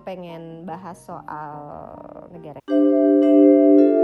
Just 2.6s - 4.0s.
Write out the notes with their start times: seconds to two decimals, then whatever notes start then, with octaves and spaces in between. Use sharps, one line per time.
2.68 D4 G4 C5 E5
3.22 D4 G4 C5 E5
3.78 F4 A4 E5